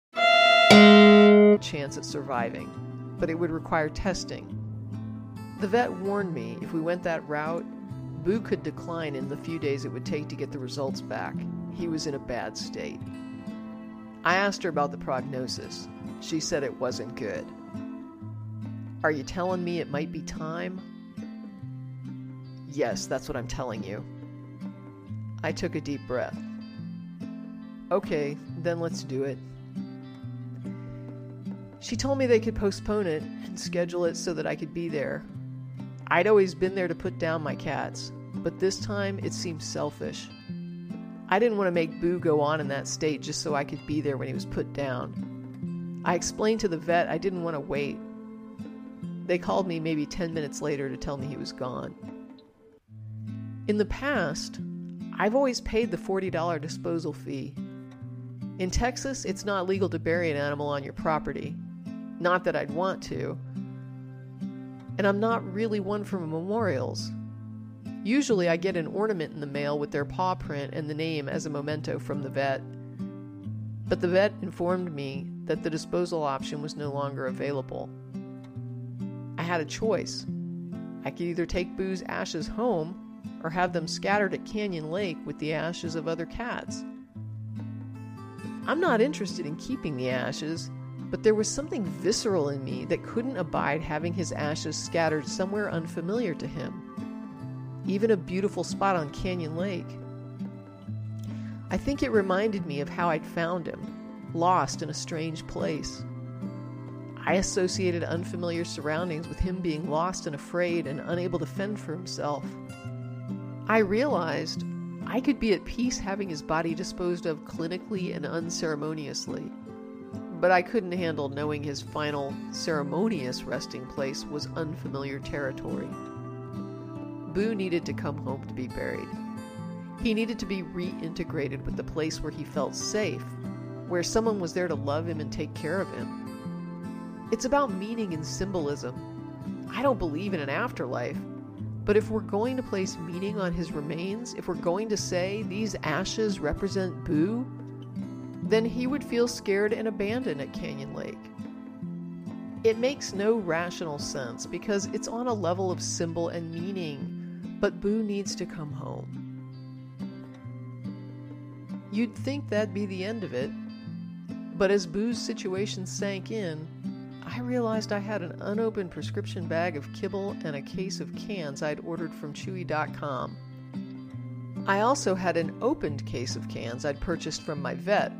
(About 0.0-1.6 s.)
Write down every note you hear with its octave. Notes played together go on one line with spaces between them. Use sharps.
E5 F5
G#3